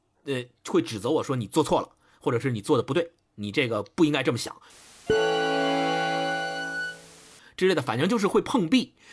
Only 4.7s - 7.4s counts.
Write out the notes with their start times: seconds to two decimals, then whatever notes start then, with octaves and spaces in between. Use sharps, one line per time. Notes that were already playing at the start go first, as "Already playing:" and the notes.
5.10 E3 C#4 A4 F5 G5 F#6